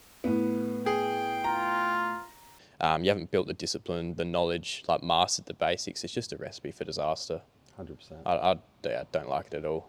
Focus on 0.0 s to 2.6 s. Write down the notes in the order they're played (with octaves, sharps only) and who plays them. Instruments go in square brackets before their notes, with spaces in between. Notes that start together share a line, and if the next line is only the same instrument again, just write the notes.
[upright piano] A2 B3
[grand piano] G#4 [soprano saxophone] G5
[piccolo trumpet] F4 [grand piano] A#5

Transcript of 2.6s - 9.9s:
um, you haven't built the discipline, the knowledge, like mastered the basics. It's just a recipe for disaster. Hundred percent. I, I, yeah, don't like it at all.